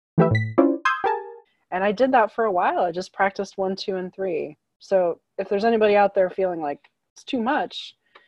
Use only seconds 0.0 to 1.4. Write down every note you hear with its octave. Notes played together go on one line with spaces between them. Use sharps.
E3 F3 A3 G4 B4 E5
A2 B6
C#4 D4 E4 F4 C5 D5
C6 D#6 E6 G6 G#6
G4 G#4 A#4 G#5 A5